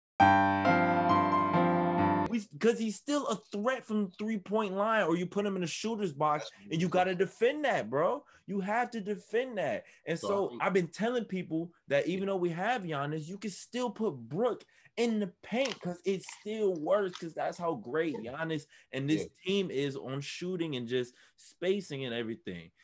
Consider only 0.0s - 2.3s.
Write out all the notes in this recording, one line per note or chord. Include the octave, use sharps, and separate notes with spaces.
G2 G5
F3 C4 F5
G2 C6
C6
F3 C4
G2